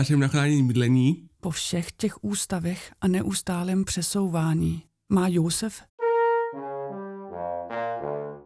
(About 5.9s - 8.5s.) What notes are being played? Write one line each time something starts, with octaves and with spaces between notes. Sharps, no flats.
A#4
C#3
G3
F2
A#2
D2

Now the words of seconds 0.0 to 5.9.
jsem na chránění bydlení. Po všech těch ústavech a neustálém přesouvání má Josef